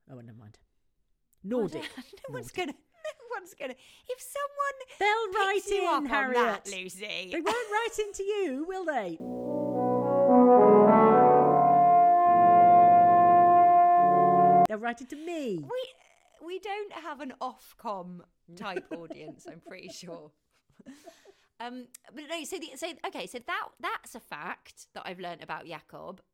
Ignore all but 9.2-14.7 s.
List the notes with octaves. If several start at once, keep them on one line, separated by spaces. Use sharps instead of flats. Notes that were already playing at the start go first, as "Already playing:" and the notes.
Already playing: B1 B2 F#3
D4
B3
C#4
B3
F#2 D3 F#3 G#3
A3
B3
F4
B1 A2 F3
F#2 D3 F#3